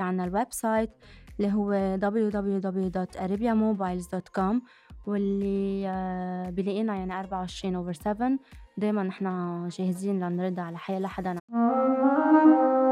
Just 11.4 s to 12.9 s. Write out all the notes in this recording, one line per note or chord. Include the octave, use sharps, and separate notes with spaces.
A#3
C4
C4
C#4
D#4
D#4
C4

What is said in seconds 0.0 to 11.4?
عنا ال website اللي هو www.arabiamobiles.com واللي آه، بلاقينا يعني 24 over 7 دايما نحن جاهزين لنرد على حيالله حدا